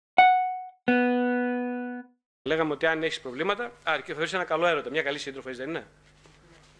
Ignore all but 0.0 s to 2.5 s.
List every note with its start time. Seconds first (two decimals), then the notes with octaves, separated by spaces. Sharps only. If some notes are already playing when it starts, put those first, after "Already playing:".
0.18 F#5
0.88 B3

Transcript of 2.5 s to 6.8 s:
Λέγαμε ότι αν έχεις προβλήματα, αρκεί θα ένα καλό έρωτα, μια καλή σύντροφο, δεν είναι;